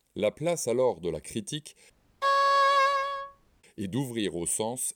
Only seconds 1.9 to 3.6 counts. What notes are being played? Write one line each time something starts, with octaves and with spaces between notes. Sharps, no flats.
C#5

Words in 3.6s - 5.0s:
est d'ouvrir au sens